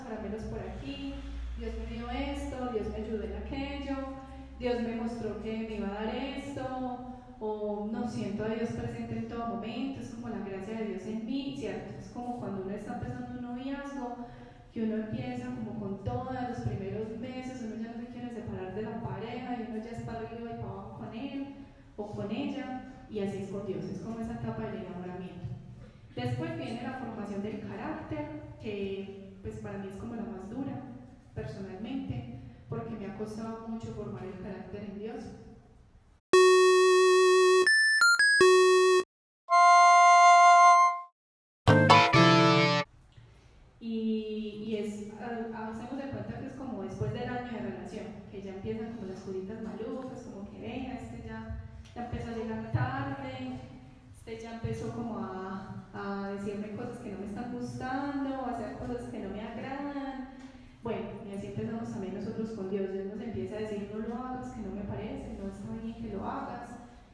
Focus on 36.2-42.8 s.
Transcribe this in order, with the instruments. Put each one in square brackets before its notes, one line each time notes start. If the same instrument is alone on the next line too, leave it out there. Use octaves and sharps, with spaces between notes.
[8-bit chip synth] F#4
A6
F6
G#6
F#4
[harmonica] F5 C6
[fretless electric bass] G#2 D#3 A#3 [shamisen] A3 D4 D#4 [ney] C5
[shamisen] E3 C#5 B5 [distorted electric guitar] A4 B4 [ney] F5
[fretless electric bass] C3 F3 [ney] E4 [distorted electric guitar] A4 D5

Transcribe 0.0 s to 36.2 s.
caramelos por aquí, Dios me dio esto, Dios me ayudó en aquello, Dios me mostró que me iba a dar esto, o no siento a Dios presente en todo momento, es como la gracia de Dios en mí, ¿cierto? Es como cuando uno está empezando un noviazgo, que uno empieza como con todos los primeros meses, uno ya no se quiere separar de la pareja y uno ya está arriba y abajo con él o con ella, y así es con Dios, es como esa etapa del enamoramiento. Después viene la formación del carácter, que pues para mí es como la más dura, personalmente, porque me ha costado mucho formar el carácter en Dios.